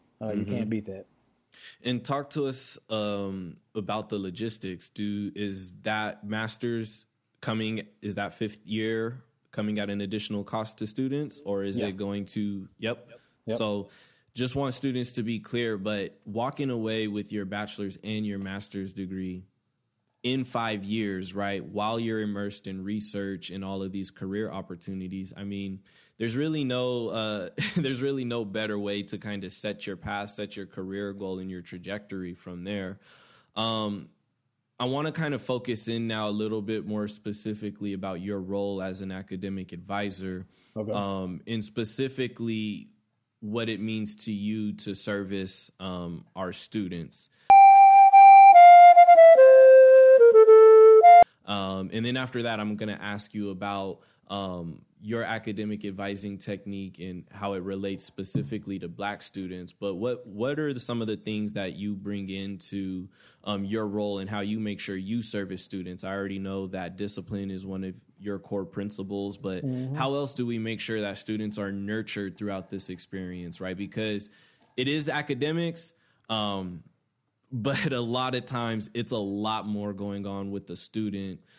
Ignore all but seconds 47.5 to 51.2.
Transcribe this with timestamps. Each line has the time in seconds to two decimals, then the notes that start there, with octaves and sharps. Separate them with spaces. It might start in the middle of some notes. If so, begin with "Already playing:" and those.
Already playing: G5
48.12 G5
48.54 F5
48.96 F5
49.07 F5
49.16 E5
49.37 C5
50.19 A#4
50.33 A4
50.47 A4
51.02 F5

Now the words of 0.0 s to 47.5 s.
mm-hmm. you can't beat that. And talk to us um, about the logistics. Do is that masters coming? Is that fifth year coming at an additional cost to students, or is yeah. it going to? Yep. Yep. yep. So, just want students to be clear. But walking away with your bachelor's and your master's degree in five years, right, while you're immersed in research and all of these career opportunities, I mean, there's really no uh, there's really no better way to kind of set your path, set your career goal, and your trajectory from there. Um, I want to kind of focus in now a little bit more specifically about your role as an academic advisor, okay. um, and specifically what it means to you to service um, our students.